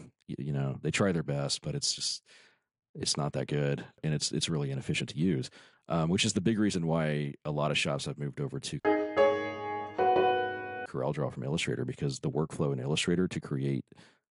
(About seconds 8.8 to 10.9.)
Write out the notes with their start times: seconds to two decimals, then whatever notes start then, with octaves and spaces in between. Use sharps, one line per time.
8.85 D#4 G#4
9.17 G#4 C#5
9.98 F#4 B4
10.16 F#4 B4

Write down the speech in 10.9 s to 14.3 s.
CorelDRAW from Illustrator because the workflow in Illustrator to create